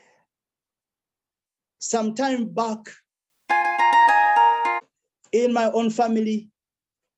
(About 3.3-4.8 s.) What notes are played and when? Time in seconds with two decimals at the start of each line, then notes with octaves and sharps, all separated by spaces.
3.50 F4 G#5
3.65 G#5
3.78 F4 A#5
3.93 A#5
4.07 D#5 G#5
4.36 A#4
4.65 F4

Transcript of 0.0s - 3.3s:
Some time back